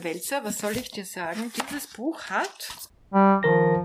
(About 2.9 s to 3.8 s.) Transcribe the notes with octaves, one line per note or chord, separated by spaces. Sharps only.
G3
D#3 F3 A#4 A#6